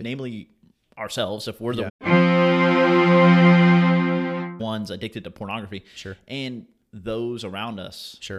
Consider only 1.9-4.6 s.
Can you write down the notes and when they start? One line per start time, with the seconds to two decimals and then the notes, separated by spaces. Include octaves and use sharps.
2.05 F3 C4